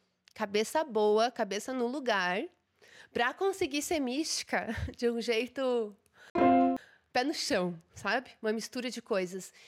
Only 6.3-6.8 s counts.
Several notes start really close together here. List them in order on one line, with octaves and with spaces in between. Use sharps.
F4 C4 C5